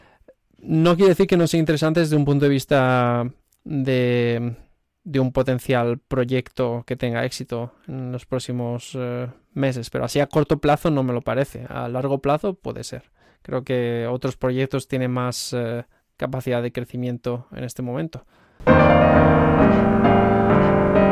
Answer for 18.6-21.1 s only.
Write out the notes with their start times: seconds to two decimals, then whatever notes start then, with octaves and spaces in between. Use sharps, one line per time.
18.67 F1 D#2 D#3 C5
18.79 D5
18.90 F5
19.01 D#5
19.13 F1 D#2 D#3
19.58 A1 A2 G3 D#5
20.04 A1 A2 G3 F5
20.50 F2 D3 G3
20.95 G3 D#5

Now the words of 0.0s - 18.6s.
No quiere decir que no sea interesante desde un punto de vista de, un potencial proyecto que tenga éxito en los próximos eh, meses, pero así a corto plazo no me lo parece. A largo plazo puede ser. Creo que otros proyectos tienen más eh, capacidad de crecimiento en este momento.